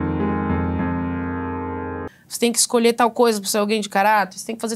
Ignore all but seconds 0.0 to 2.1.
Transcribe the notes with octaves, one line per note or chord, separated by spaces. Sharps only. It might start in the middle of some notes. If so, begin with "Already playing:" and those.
Already playing: F2 D#3 G#3
G#3
F2
F2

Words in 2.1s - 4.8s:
você tem que escolher tal coisa para ser alguém de caráter, você tem que fazer